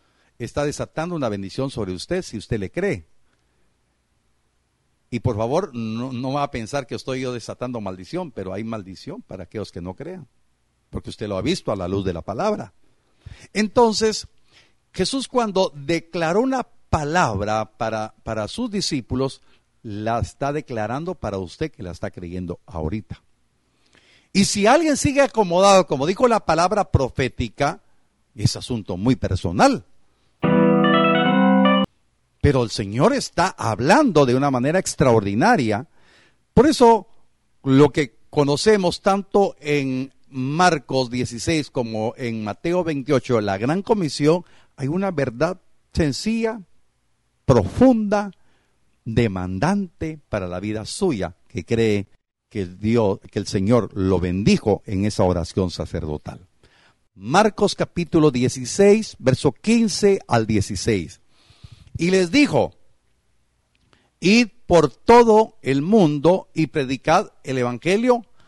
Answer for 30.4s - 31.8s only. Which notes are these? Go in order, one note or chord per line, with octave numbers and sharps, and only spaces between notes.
E3 G3 B3
D5
E5
E5
F#5
G3 C4 F#5
D5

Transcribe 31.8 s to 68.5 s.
Pero el Señor está hablando de una manera extraordinaria por eso, lo que conocemos tanto en Marcos 16 como en Mateo 28, la gran comisión, hay una verdad sencilla, profunda, demandante para la vida suya, que cree que Dios, que el Señor lo bendijo en esa oración sacerdotal. Marcos capítulo 16, verso 15 al 16. Y les dijo, id por todo el mundo y predicad el Evangelio